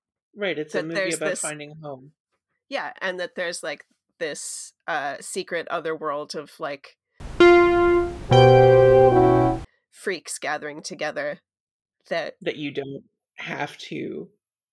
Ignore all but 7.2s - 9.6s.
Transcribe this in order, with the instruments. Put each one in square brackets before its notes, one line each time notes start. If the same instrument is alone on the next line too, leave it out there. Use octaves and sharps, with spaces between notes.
[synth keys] F4
[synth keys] B2 G5 [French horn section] G4 C5
[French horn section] C#4 E4 F#4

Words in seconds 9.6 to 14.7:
freaks gathering together that That you don't have to